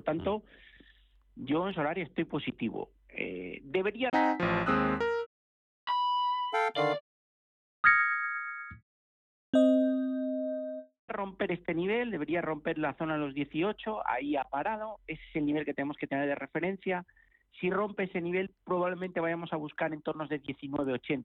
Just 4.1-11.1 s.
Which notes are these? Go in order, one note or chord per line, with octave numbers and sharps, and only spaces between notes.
C4 D#4 F#5 G#5 A#5 B6
A1 F3
D#2 G#3 C4 D#6 E6 F#6
A#4
B5
A4 F5 G5
D3 D#3 D5 F5
D#6 F6 G#6 A#6 C#7
C4 D#5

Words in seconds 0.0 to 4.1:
tanto, yo en Solaria estoy positivo. Eh, debería